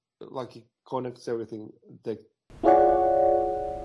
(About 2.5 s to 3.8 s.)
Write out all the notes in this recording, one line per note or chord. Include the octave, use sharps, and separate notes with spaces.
E4 F4 G#4 C#5 D5 F#5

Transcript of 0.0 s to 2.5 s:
like he connects everything, take